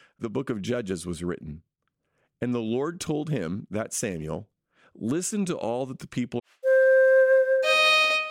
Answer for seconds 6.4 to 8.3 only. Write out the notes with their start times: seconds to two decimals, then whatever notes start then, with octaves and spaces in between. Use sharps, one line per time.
6.64 C5
7.64 D#5